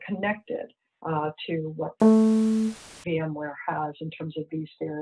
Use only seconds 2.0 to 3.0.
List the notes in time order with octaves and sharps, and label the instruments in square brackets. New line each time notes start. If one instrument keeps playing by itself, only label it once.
[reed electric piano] A3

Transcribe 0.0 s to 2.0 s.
connected uh, to what